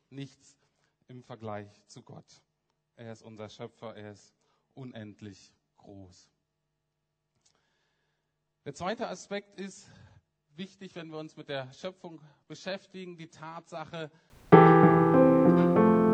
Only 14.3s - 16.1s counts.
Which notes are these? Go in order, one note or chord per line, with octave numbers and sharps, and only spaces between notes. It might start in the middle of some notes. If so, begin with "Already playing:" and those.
E3 G4 A4
E3
C4
F3
A3